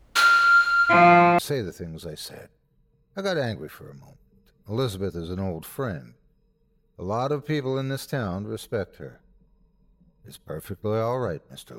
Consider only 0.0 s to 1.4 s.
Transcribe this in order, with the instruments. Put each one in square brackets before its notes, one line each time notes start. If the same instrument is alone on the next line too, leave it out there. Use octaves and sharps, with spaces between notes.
[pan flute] F6
[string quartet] F3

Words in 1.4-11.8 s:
say the things I said. I got angry for a moment. Elizabeth is an old friend. A lot of people in this town respect her. It's perfectly all right, Mr.